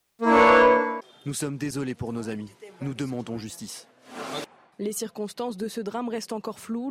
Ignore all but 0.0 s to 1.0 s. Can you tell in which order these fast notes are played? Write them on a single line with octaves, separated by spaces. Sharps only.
A#3 E4 D4 C#5 B4